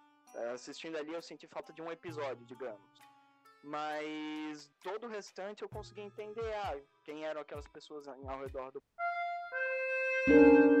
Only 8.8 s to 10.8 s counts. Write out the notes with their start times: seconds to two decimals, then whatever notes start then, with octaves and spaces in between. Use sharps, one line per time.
9.00 F5
9.54 C5
10.27 C#4 D4 A#4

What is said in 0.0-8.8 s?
assistindo ali eu senti falta de um episódio, digamos. Mas todo o restante eu consegui entender ah, quem eram aquelas pessoas ao redor do